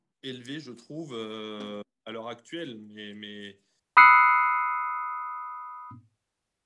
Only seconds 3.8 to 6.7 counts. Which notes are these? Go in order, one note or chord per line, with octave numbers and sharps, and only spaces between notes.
B5 D#6 E6 F#6 C7 C#7